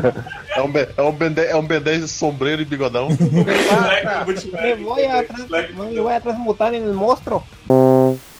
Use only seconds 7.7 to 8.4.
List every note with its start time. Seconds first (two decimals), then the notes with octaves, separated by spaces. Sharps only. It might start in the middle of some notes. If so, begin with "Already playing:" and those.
Already playing: C3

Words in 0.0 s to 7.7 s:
é, um é, um ben 10, é um Ben 10 de sombreiro e bigodão. Me voy a, transmutar en el monstruo.